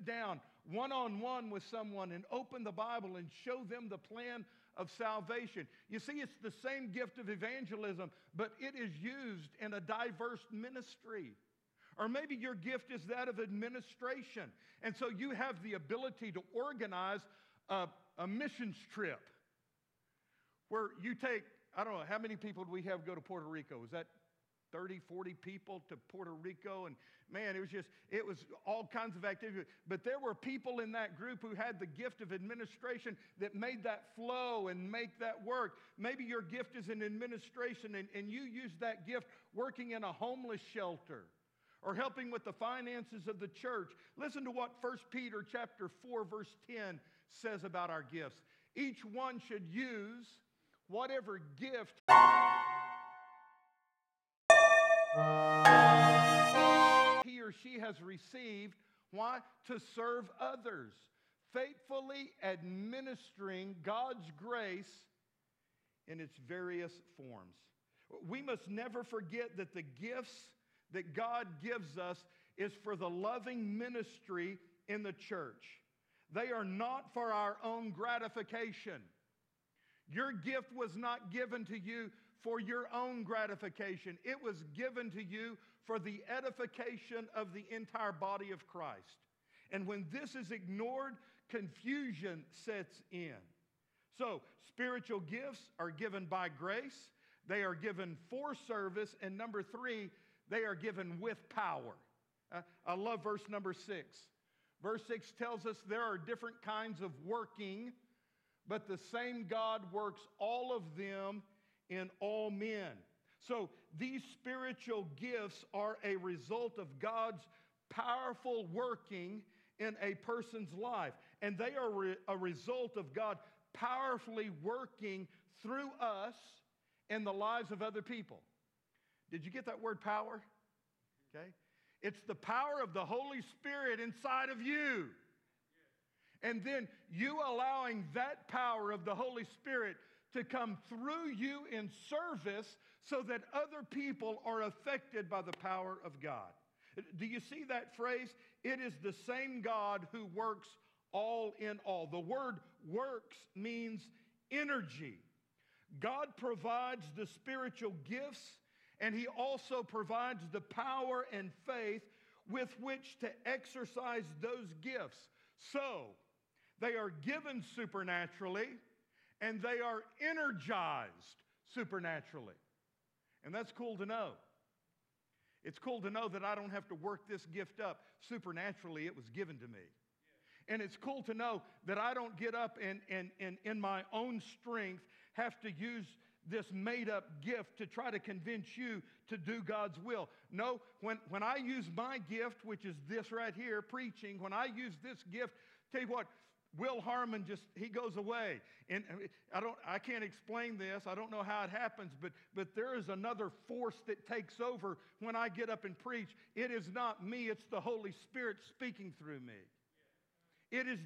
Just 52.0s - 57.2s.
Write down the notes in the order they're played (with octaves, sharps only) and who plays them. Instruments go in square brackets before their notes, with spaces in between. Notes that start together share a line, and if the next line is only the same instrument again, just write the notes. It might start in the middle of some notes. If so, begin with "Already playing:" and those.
[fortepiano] F#5 A5 A#5 C6 C#6
[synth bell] E5
[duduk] D#3 [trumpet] D#5
[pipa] B2 G#5 [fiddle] D#4 F5
[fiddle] D#4 C6 [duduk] C5 [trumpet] G5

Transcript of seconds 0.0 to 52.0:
down one on one with someone and open the Bible and show them the plan of salvation. You see, it's the same gift of evangelism, but it is used in a diverse ministry. Or maybe your gift is that of administration. And so you have the ability to organize a, a missions trip where you take, I don't know, how many people do we have go to Puerto Rico? Is that 30, 40 people to Puerto Rico. And man, it was just, it was all kinds of activity. But there were people in that group who had the gift of administration that made that flow and make that work. Maybe your gift is in administration and, and you use that gift working in a homeless shelter or helping with the finances of the church. Listen to what 1 Peter chapter 4 verse 10 says about our gifts. Each one should use whatever gift